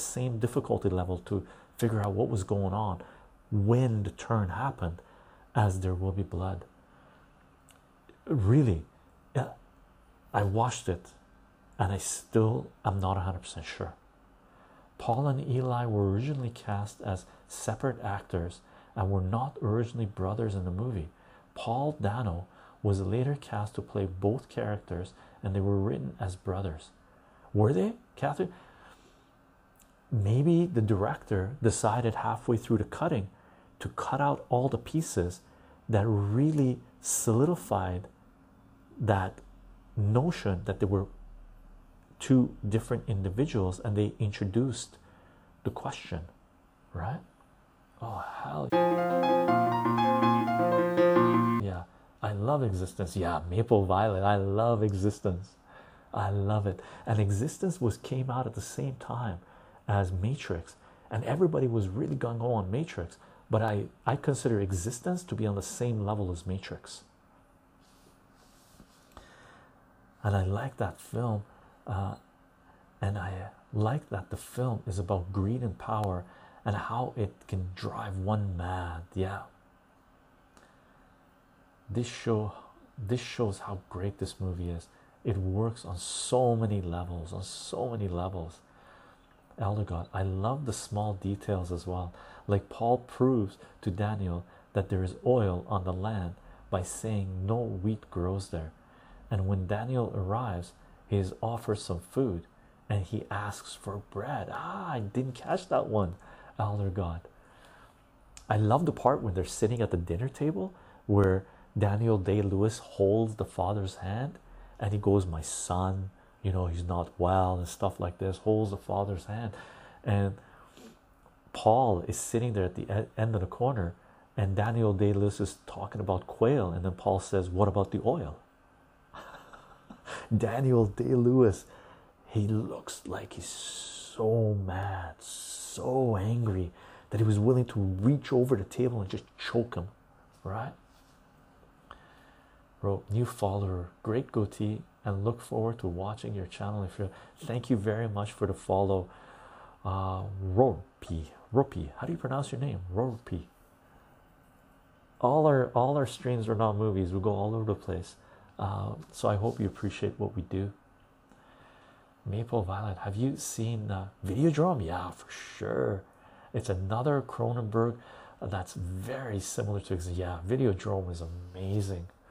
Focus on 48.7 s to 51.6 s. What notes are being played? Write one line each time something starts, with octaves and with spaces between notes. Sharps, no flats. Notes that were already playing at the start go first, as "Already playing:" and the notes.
F3 G#5
F3
F5
C4
G#5
F3
A#2 F5
A#2
A#5
A#2
G#5
C4
A#2 G#5
A#2
F5
F3
C5
F3
F3
A#2
A#2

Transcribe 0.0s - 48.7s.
same difficulty level to figure out what was going on when the turn happened as There Will Be Blood. Really, I watched it and I still am not 100% sure. Paul and Eli were originally cast as separate actors and were not originally brothers in the movie. Paul Dano was later cast to play both characters and they were written as brothers. Were they, Catherine? Maybe the director decided halfway through the cutting to cut out all the pieces that really solidified that notion that they were two different individuals and they introduced the question, right? Oh, hell